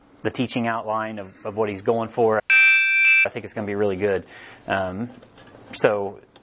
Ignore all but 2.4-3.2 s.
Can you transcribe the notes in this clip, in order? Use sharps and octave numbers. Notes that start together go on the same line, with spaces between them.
G6 D7 E7
E7